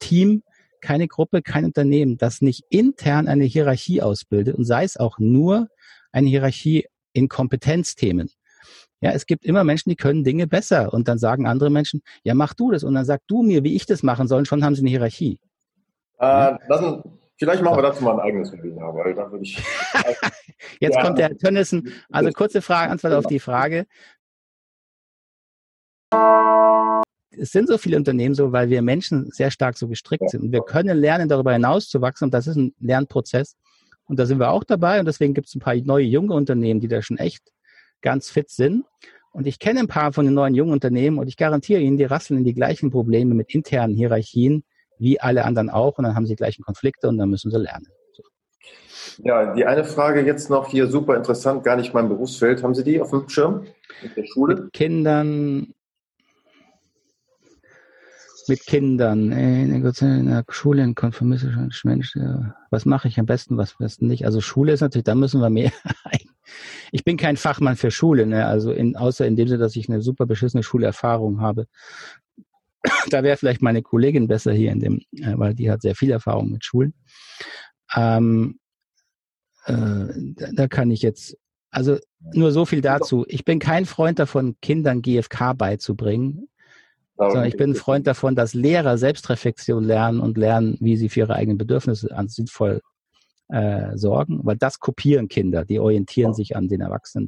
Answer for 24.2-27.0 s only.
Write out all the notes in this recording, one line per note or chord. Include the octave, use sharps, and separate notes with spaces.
A3 E4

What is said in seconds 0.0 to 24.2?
Team, keine Gruppe, kein Unternehmen, das nicht intern eine Hierarchie ausbildet und sei es auch nur eine Hierarchie in Kompetenzthemen. Ja, es gibt immer Menschen, die können Dinge besser und dann sagen andere Menschen, ja, mach du das und dann sag du mir, wie ich das machen soll und schon haben sie eine Hierarchie. Äh, lassen, vielleicht machen wir dazu mal ein eigenes Webinar, weil dann würde ich. Jetzt ja. kommt der Tönnissen. Also kurze Frage, Antwort auf die Frage